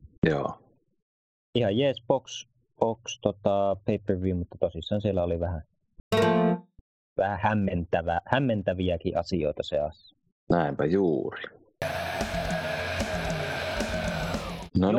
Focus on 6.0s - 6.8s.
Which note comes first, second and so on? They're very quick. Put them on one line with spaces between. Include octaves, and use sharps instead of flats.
A3 A#3 F3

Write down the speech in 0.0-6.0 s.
Joo. Ihan jees box, box tota, pay-per-view, mutta tosissaan siellä oli vähän,